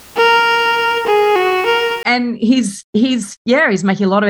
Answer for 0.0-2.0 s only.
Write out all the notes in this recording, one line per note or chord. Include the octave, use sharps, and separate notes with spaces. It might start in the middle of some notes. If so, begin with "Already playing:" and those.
A#4
G#4
F#4
A#4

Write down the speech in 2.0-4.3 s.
and he's he's yeah he's making a lot of